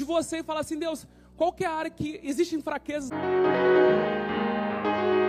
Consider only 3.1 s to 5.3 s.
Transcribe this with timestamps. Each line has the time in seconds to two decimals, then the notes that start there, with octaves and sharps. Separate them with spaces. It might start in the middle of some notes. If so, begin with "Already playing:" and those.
Already playing: F#2 C#3 F#3 D#4
3.23 F#4
3.44 F#2 C#3 F#3 D#4 G#4
3.54 F#4 B4
3.65 F#4
3.75 D#4 G#4
3.86 D#2 D#3 G#3
4.29 D#2 D#3 G#3
4.70 G#2 G#3
4.85 D#4 G#4
4.98 F#4
5.12 D#4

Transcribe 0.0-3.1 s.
você e falar assim: Deus, qual que é a área que existem fraquezas